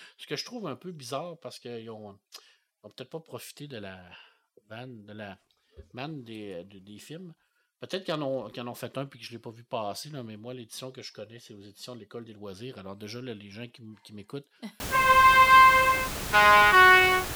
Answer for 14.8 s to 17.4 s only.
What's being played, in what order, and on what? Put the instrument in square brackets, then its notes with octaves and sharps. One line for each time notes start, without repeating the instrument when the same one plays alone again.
[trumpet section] C5
G#3
F#4